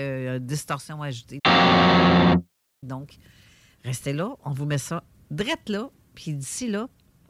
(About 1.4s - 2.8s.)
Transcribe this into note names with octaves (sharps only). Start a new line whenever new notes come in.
F2 F#3 A#3 G4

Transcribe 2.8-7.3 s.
Donc, restez là. On vous met ça drette là. Puis d'ici là,